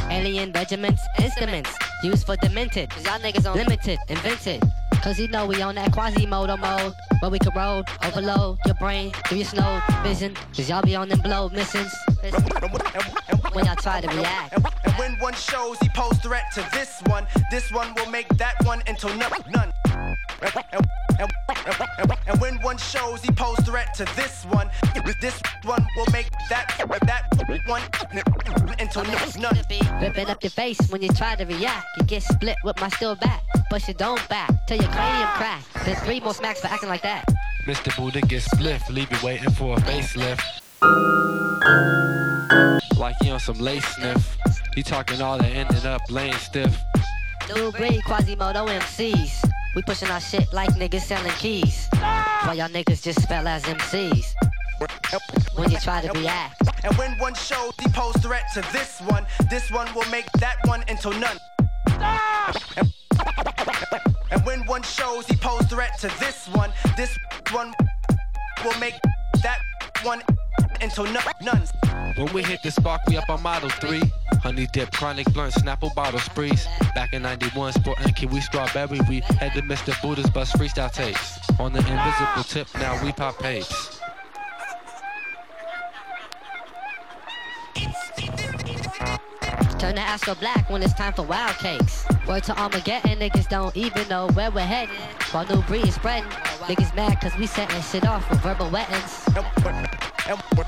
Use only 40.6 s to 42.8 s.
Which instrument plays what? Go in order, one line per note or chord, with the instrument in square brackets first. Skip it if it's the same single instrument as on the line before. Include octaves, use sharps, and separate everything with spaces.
[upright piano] G#2 E3 G3 D#6 F6
G#6
C#2 C#3 E3 F6 G6
C#3 E3 G#3 C#4 E4 F#6 G#6